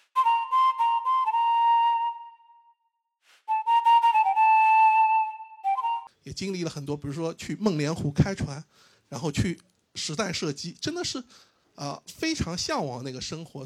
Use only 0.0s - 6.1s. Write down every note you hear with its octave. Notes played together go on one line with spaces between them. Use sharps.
C6
A#5
C6
A#5
C6
A5
A#5
A5
A#5
A#5
A#5
A5
G5
A5
G5
C6
A#5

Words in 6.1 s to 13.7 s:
也经历了很多，比如说去梦莲湖开船，然后去实弹射击，真的是啊非常向往那个生活。